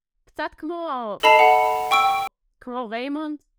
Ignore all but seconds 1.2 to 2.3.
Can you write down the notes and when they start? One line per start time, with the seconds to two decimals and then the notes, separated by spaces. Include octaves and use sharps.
1.23 A4 D#5 A5 B5 C7 F7
1.39 F#5
1.91 G5 C#6 E6 D7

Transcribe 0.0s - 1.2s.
קצת כמו,